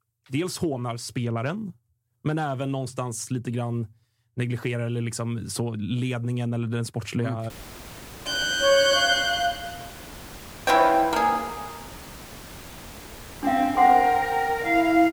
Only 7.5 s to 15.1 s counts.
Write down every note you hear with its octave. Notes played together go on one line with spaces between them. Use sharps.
F#6 G6
C#5
F5
E3 F4 C#5 G5
A#3 G#4
C4 D4 F5 G5
A#4 C5 F#5 G5 C6
E4 F5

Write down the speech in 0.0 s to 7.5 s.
dels hånar spelaren, men även någonstans lite grann negligerar eller liksom så ledningen eller den sportsliga...